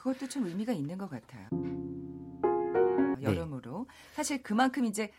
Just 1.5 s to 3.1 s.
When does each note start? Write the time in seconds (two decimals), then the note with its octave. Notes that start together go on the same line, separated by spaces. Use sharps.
1.51 F2 C#3 F3
2.43 F4 G#4
2.74 F#4 A#4
2.98 C#4